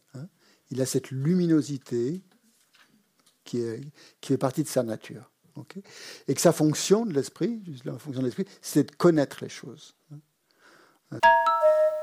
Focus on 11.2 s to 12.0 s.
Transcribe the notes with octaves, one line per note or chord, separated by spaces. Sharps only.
E5 A#5 G#6
E6
D#5